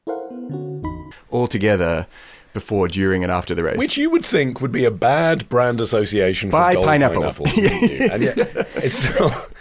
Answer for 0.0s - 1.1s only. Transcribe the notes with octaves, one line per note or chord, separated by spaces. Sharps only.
E4 A4 A#4 C5 F5 F#5
B3
D3 C#4 F#4
G#1 E2 D#4 B5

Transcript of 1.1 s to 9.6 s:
altogether before, during, and after the race. Which you would think would be a bad brand association for pineapples. pineapples, and yet it's still